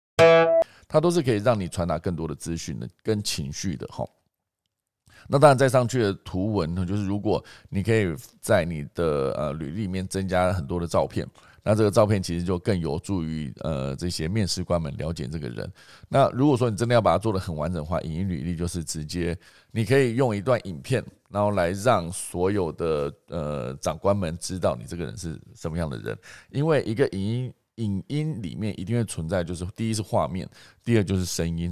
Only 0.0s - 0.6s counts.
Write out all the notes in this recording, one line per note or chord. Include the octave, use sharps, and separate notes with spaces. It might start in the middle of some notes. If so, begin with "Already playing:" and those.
E3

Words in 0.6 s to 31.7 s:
它都是可以让你传达更多的资讯的跟情绪的哈。那当然，再上去的图文呢，就是如果你可以在你的呃履历里面增加很多的照片，那这个照片其实就更有助于呃这些面试官们了解这个人。那如果说你真的要把它做的很完整的话，影音履历就是直接你可以用一段影片，然后来让所有的呃长官们知道你这个人是什么样的人，因为一个影音。影音里面一定会存在，就是第一是画面，第二就是声音。